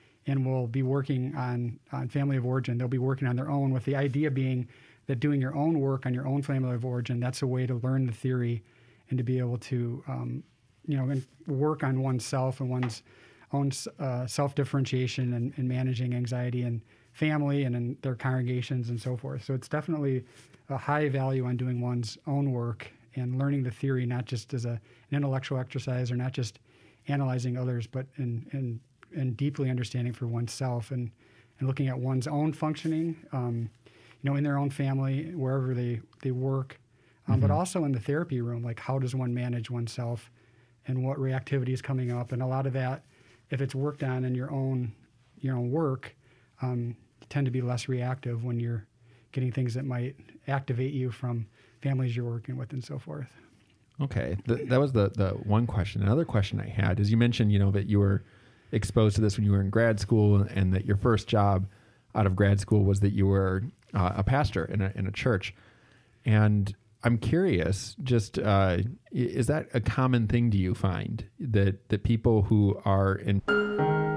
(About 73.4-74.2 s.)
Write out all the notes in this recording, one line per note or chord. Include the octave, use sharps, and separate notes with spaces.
G#3 F6
D#3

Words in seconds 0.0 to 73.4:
and we'll be working on on family of origin. They'll be working on their own, with the idea being that doing your own work on your own family of origin, that's a way to learn the theory and to be able to, um, you know, work on oneself and one's own uh, self differentiation and, and, managing anxiety and family and in their congregations and so forth. So it's definitely a high value on doing one's own work and learning the theory, not just as a, an intellectual exercise or not just analyzing others, but in, in, in deeply understanding for oneself and, and looking at one's own functioning, um, you know, in their own family, wherever they, they work, um, mm-hmm. but also in the therapy room, like how does one manage oneself and what reactivity is coming up. And a lot of that, if it's worked on in your own, your own work, um, tend to be less reactive when you're getting things that might activate you from families you're working with and so forth. Okay, the, that was the the one question. Another question I had is you mentioned you know that you were exposed to this when you were in grad school, and that your first job out of grad school was that you were uh, a pastor in a in a church. And I'm curious, just uh, is that a common thing? Do you find that that people who are in